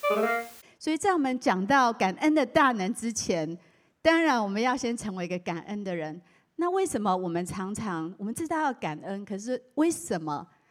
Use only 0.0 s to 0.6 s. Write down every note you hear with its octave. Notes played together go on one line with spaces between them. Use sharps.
D5
G#3
A3
A#3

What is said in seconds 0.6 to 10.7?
所以在我们讲到感恩的大能之前，当然我们要先成为一个感恩的人。那为什么我们常常我们知道要感恩，可是为什么